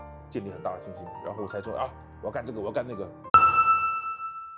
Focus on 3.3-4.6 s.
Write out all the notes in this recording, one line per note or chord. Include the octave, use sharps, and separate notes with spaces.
E6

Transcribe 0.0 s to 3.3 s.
建立很大的信心，然后我才说啊，我要干这个，我要干那个，